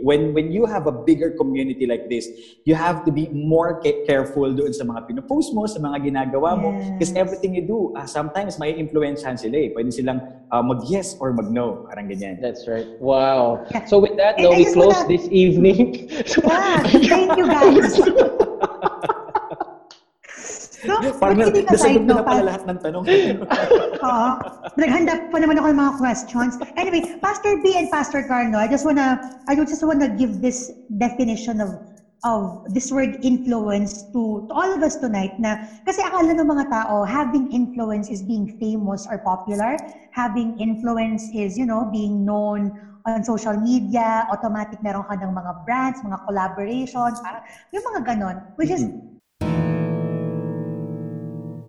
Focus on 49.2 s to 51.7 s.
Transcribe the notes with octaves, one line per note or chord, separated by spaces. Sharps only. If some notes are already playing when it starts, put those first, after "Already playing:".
A#2 D#3 E3 A3 D#4